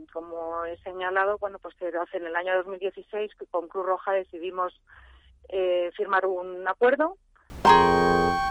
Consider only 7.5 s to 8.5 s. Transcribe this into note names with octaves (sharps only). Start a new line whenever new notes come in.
F2 G#4 A#4 G5 A#5 C6 C#6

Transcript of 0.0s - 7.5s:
como he señalado, bueno, pues hace en el año 2016 que con Cruz Roja decidimos eh, firmar un acuerdo